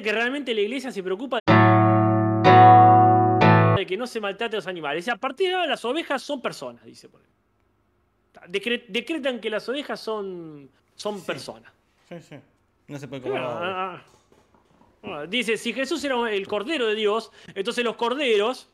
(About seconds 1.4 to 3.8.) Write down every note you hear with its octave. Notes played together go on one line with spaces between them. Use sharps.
A2 F#3 A3
A2 F#3 B3 F#4
A2 E3 A3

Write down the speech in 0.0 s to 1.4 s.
que realmente la iglesia se preocupa